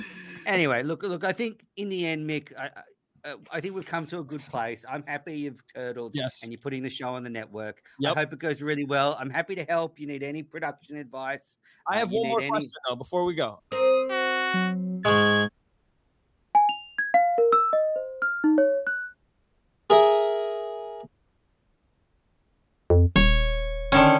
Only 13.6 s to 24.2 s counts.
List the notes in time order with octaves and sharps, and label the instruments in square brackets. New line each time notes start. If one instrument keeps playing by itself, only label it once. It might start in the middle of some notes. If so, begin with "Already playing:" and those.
[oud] C4 A#4 [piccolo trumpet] D#6
[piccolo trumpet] F#4
[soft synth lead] F#3
[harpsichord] G#2 G#3 [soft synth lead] C#6 [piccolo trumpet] G#6
[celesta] G#5
F7
G#6
F5
A#4
E6
D#5
C5
F6
D#4
C#5
F#6
[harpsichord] G#4 A#4 E5
[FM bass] F2
[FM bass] D#1 [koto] C#5
[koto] D3 D#3 C#4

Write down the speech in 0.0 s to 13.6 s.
anyway, look, look. I think in the end, Mick, I, I, uh, I think we've come to a good place. I'm happy you've turtled Yes. and you're putting the show on the network. Yep. I hope it goes really well. I'm happy to help. You need any production advice? I Uh, have you one more any- question though before we go.